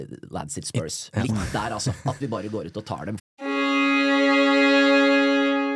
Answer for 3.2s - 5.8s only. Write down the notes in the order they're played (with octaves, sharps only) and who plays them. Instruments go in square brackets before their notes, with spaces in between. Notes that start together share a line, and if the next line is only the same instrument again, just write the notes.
[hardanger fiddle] C#4 G#4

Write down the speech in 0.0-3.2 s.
lads it Spurs. Litt der, altså. At vi bare går ut og tar dem.